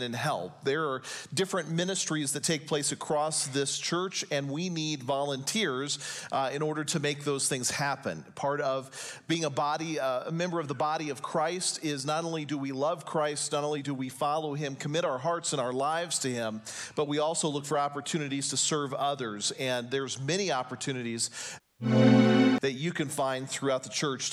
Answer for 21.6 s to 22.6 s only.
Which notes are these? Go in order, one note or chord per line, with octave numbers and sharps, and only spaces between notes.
B2 A3 C4 F#5